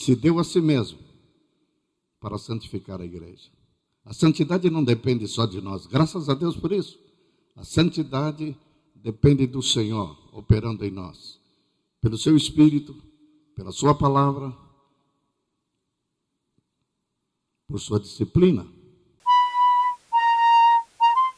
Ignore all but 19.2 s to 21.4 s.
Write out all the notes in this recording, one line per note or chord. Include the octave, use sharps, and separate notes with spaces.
B5
A#5
A#5
C6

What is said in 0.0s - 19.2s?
se deu a si mesmo para santificar a igreja. A santidade não depende só de nós, graças a Deus por isso. A santidade depende do Senhor operando em nós, pelo seu Espírito, pela Sua palavra, por Sua disciplina.